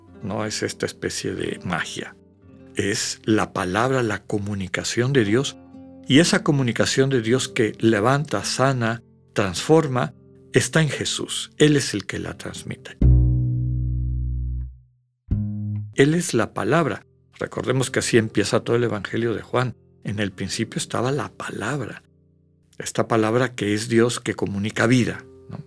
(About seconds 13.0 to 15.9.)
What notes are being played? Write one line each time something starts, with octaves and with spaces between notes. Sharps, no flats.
B1
G#2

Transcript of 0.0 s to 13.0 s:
no es esta especie de magia. Es la palabra, la comunicación de Dios y esa comunicación de Dios que levanta, sana, transforma, está en Jesús. Él es el que la transmite.